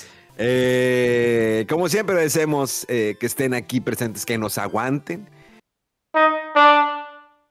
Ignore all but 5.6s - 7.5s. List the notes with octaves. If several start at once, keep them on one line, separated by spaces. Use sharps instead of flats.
D#4
D4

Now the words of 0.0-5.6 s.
Eh, como siempre decimos eh, que estén aquí presentes, que nos aguanten.